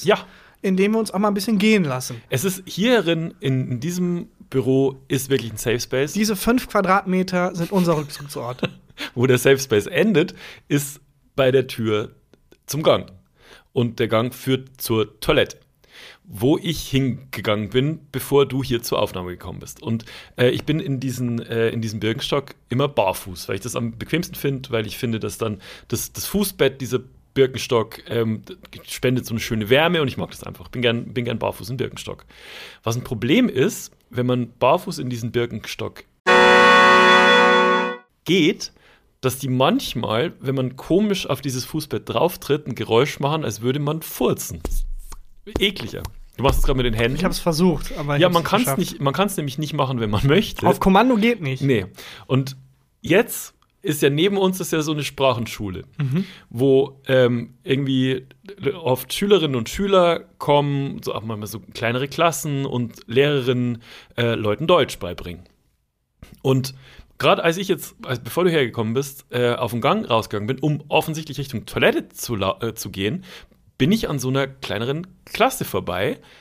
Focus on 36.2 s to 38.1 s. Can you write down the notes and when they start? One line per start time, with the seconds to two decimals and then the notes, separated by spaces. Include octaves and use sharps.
36.27 F#3 A3 B3 F#4 B4 C#5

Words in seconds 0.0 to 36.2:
Ja. In dem wir uns auch mal ein bisschen gehen lassen. Es ist hierin, in, in diesem Büro, ist wirklich ein Safe Space. Diese fünf Quadratmeter sind unser Rückzugsort. Wo der Safe Space endet, ist bei der Tür zum Gang. Und der Gang führt zur Toilette wo ich hingegangen bin, bevor du hier zur Aufnahme gekommen bist. Und äh, ich bin in, diesen, äh, in diesem Birkenstock immer barfuß, weil ich das am bequemsten finde, weil ich finde, dass dann das, das Fußbett dieser Birkenstock ähm, spendet so eine schöne Wärme und ich mag das einfach. Bin gern, bin gern barfuß in Birkenstock. Was ein Problem ist, wenn man barfuß in diesen Birkenstock